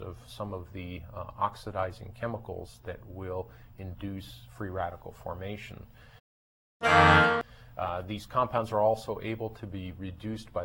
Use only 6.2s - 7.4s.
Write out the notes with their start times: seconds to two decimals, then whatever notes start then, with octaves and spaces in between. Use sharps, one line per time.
6.83 F2 D#3 A#3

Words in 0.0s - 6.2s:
of some of the uh, oxidizing chemicals that will induce free radical formation.